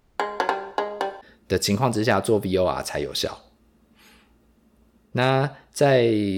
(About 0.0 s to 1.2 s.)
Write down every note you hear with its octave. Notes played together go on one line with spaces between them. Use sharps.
G#3
F#3
G3
G#3
G3